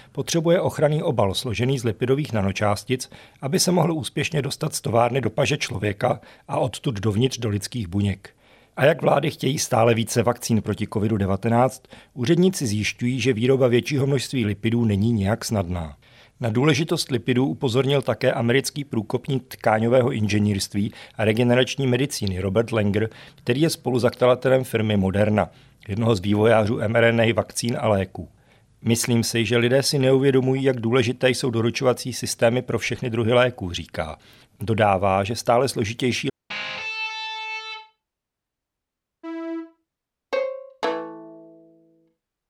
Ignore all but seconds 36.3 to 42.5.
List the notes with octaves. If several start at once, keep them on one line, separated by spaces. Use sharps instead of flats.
G#3 C4
A4
E4
C5 C#5
E3 A3